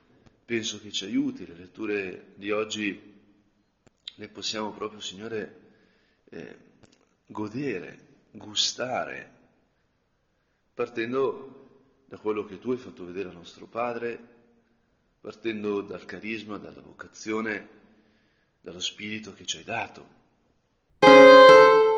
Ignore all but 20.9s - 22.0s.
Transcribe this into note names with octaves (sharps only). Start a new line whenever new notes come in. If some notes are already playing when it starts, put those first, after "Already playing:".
C#4 G#4 C5
A4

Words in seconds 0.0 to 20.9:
penso che ci aiuti. Le letture di oggi le possiamo proprio, Signore, eh, godere, gustare, partendo da quello che tu hai fatto vedere al nostro Padre, partendo dal carisma, dalla vocazione, dallo spirito che ci hai dato.